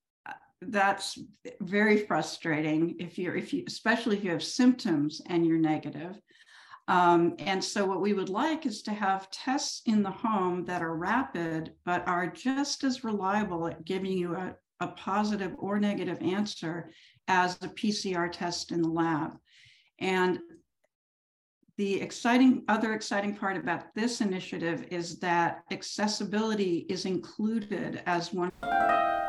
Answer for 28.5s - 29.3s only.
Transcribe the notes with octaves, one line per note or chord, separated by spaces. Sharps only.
F5
G5
E5
D#5